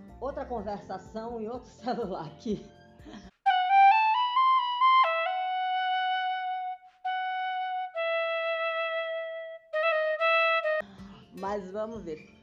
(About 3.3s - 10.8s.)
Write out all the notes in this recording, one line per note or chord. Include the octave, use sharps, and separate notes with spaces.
G5
F#5
G5
A5
B5
C6
B5
C6
E5
F#5
F#5
E5
D#5
E5
D#5
E5
D#5